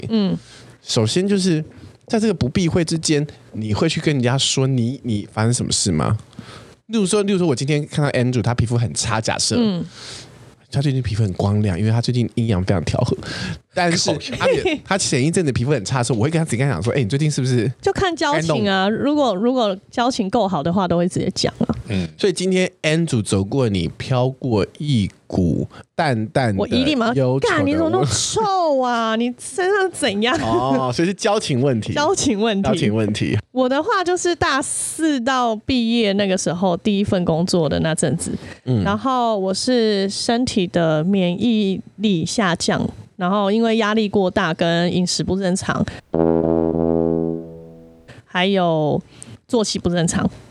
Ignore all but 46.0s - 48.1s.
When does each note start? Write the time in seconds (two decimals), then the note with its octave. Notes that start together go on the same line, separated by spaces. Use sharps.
46.13 E2
46.43 E2
46.74 E2